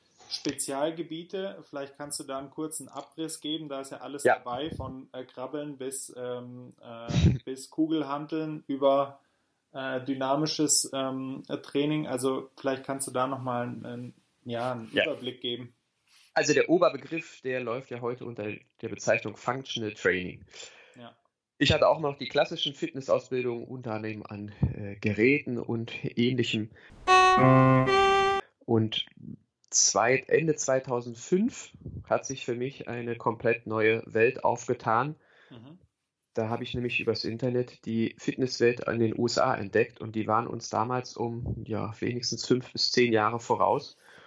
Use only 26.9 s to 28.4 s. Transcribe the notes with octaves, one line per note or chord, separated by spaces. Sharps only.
F#4
C3
G4